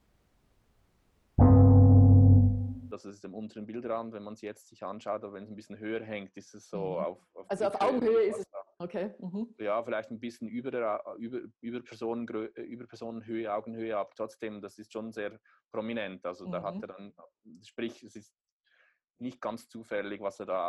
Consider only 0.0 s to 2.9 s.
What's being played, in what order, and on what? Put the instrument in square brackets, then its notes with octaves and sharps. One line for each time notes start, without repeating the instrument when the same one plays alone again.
[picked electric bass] F#1 G2 B3 C4